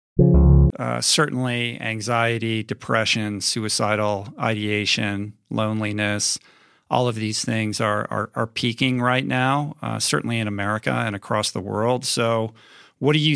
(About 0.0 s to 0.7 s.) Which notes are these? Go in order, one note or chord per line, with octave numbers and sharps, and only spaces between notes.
C#3 F3
C#2
C#3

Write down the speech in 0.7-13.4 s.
Uh, certainly, anxiety, depression, suicidal ideation, loneliness, all of these things are are, are peaking right now. Uh, certainly in America and across the world. So, what are you